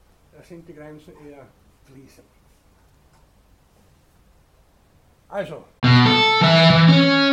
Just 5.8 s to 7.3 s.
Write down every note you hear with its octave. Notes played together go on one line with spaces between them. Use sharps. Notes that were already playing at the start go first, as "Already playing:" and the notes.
B2
A4
E3 E5
E3
C#4